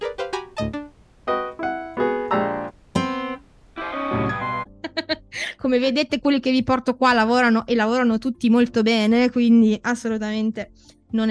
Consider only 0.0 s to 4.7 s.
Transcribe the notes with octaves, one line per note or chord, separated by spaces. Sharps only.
G#4 A#4 B4 D5
G4 B4 C5 F5
F#4 G4 G#5 A#5 B5 D6
D2 A2 D#5 A5
D4
F#4 B4 D#5 G5
E4 F#5
B3 F#4 G#4 B4
A#1 G#3 D4 G4 A#5 E6
B3 C4
E4 G4 C5
C#4 D#4 D#6
C2 A2 F#3
G2 G#6
B2 C6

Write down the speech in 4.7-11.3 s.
Come vedete, quelli che vi porto qua lavorano e lavorano tutti molto bene, quindi assolutamente non